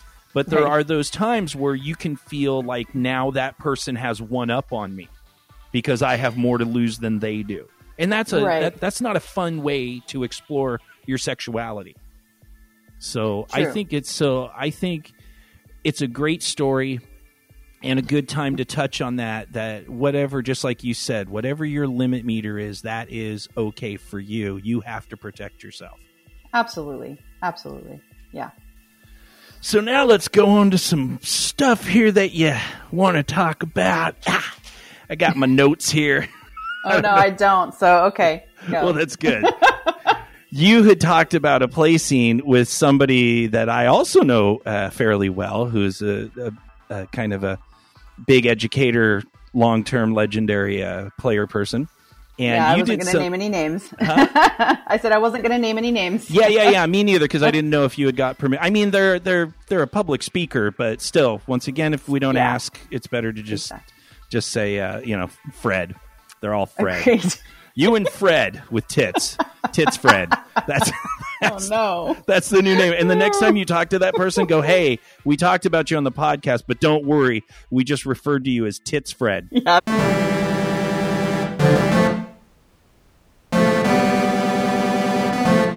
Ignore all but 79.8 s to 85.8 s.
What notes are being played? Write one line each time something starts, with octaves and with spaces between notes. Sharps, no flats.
A3
E3 G3
D3 F3
E3 G3
F3 A3
F3 A3
G3 B3
B3
F3 A3